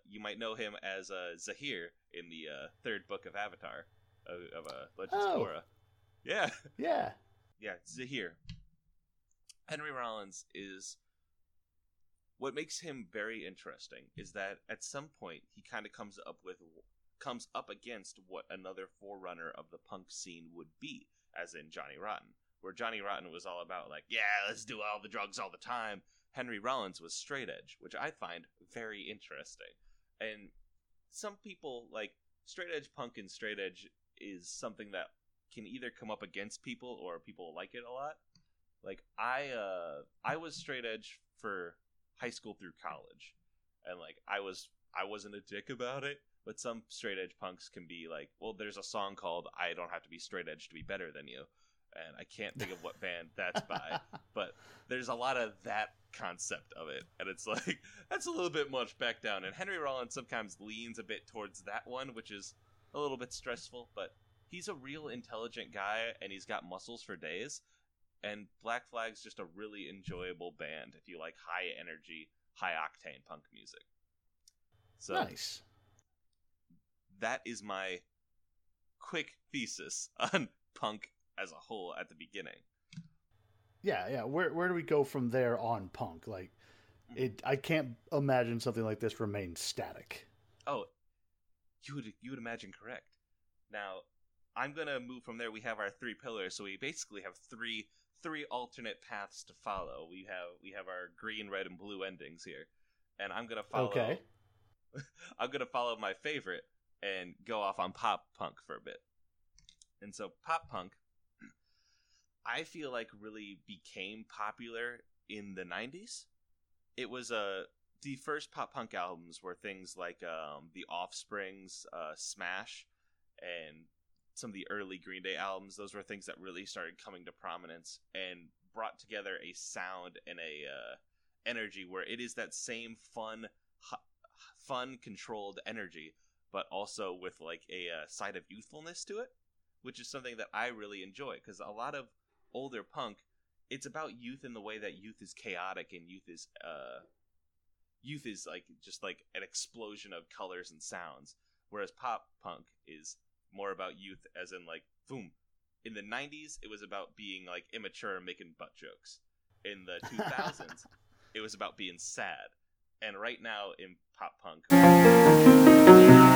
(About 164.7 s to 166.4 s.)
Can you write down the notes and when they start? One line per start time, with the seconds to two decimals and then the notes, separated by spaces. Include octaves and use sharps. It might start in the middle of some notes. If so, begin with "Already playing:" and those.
Already playing: F3 C#4
164.83 F3
165.05 A#3
165.26 D#3
165.46 C4
165.66 D#4
165.87 F#3
166.08 C3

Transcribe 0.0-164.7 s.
you might know him as uh, Zaheer in the uh, third book of Avatar of, of uh, Legends of Oh. Korra. Yeah, Yeah. yeah, Zaheer. Henry Rollins is what makes him very interesting is that at some point he kind of comes up with comes up against what another forerunner of the punk scene would be, as in Johnny Rotten, where Johnny Rotten was all about like, yeah, let's do all the drugs all the time. Henry Rollins was straight edge, which I find very interesting. And some people like straight edge punk and straight edge is something that can either come up against people or people like it a lot. Like I uh I was straight edge for high school through college. And like I was I wasn't a dick about it, but some straight edge punks can be like, well, there's a song called I don't have to be straight edge to be better than you. And I can't think of what band that's by, but there's a lot of that concept of it. And it's like that's a little bit much back down. And Henry Rollins sometimes leans a bit towards that one, which is a little bit stressful, but he's a real intelligent guy and he's got muscles for days. And Black Flag's just a really enjoyable band if you like high energy, high octane punk music. So nice. that is my quick thesis on punk as a whole at the beginning. Yeah, yeah. Where where do we go from there on punk? Like mm. it I can't imagine something like this remains static. Oh, you would you would imagine correct. Now, I'm gonna move from there. We have our three pillars, so we basically have three three alternate paths to follow. We have we have our green, red, and blue endings here, and I'm gonna follow. Okay. I'm gonna follow my favorite and go off on pop punk for a bit. And so pop punk, I feel like really became popular in the '90s. It was uh, the first pop punk albums were things like um, the Offspring's uh, Smash and some of the early Green Day albums. Those were things that really started coming to prominence and brought together a sound and a uh, energy where it is that same fun, hi- fun, controlled energy, but also with like a uh, side of youthfulness to it, which is something that I really enjoy because a lot of older punk, it's about youth in the way that youth is chaotic and youth is uh, youth is like just like an explosion of colors and sounds, whereas pop punk is more about youth as in like boom. In the '90s, it was about being like immature and making butt jokes. In the 2000s, it was about being sad and right now in pop punk